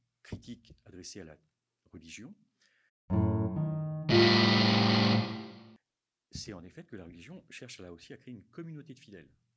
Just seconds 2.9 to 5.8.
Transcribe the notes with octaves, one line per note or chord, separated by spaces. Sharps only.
F#2 A2
D#3
A2 G3 F4 D#5